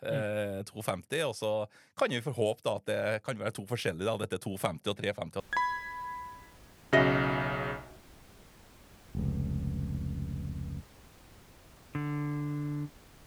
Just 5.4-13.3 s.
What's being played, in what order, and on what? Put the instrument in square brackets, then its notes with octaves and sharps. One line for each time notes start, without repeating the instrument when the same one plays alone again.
[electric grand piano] B5 G#6
[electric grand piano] B1 C#3 [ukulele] F#4 D#5 E5
[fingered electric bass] F1 C#2
[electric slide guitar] D3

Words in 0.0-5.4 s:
Eh, 250. Og så kan vi forhåpe da at det kan være to forskjellige. da, Dette er 250 og 350.